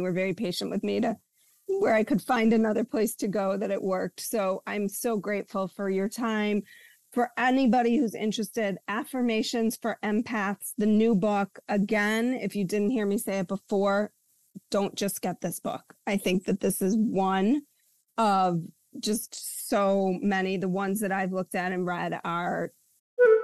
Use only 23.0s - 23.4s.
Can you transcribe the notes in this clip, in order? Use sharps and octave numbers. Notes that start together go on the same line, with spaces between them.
B4
A4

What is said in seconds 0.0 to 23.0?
were very patient with me to where i could find another place to go that it worked. So i'm so grateful for your time for anybody who's interested, Affirmations for Empaths, the new book. Again, if you didn't hear me say it before, don't just get this book. I think that this is one of just so many. The ones that I've looked at and read are